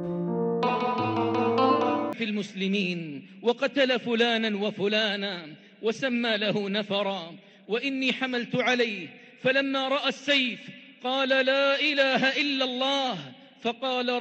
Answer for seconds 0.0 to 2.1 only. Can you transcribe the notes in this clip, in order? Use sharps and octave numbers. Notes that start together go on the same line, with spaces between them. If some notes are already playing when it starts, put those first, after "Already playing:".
Already playing: F3 D4
A#3
A3 B3
B3
A2 B3
A#3
A#3 B3
C4
D4
B3